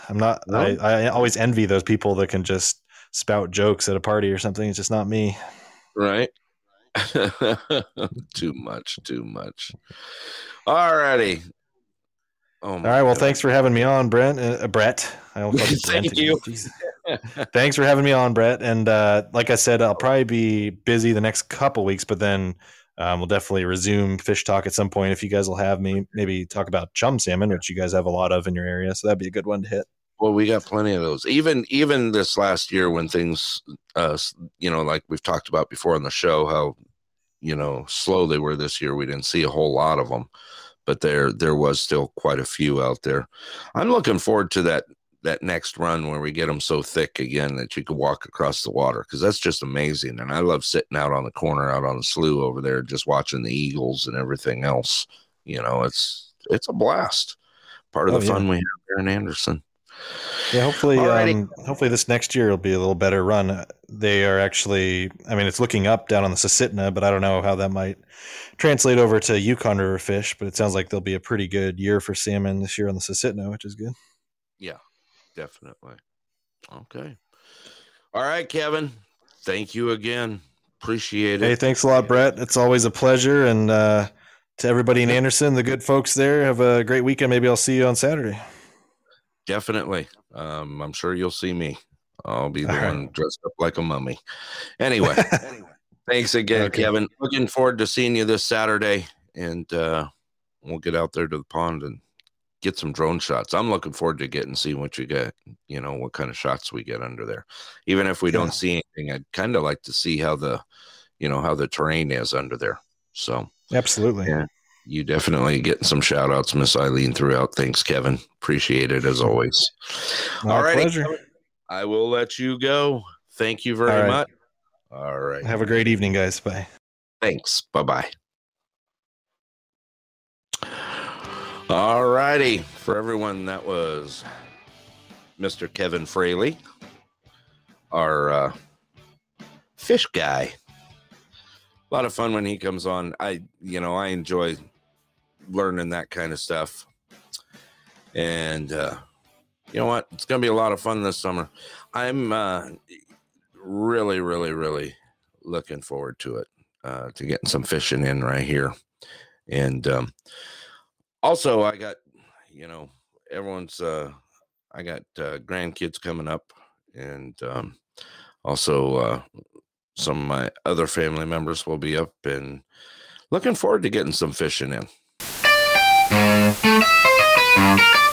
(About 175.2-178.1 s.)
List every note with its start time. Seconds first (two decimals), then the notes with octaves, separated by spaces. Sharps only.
175.45 D5
175.75 G5
176.11 G#2
176.64 A3
176.82 E5
177.05 C5
177.19 D#5
177.37 B4
177.56 G2
177.78 A#4
177.95 D5